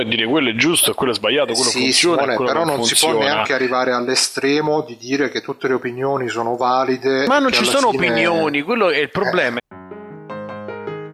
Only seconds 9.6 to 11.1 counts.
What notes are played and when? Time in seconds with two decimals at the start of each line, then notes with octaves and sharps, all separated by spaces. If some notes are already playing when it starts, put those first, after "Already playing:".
9.71 F#2
9.91 G#3
10.10 D#3
10.30 G#2 C5
10.49 G#2 C5
10.68 G#3 A#4
10.87 D#3 G#4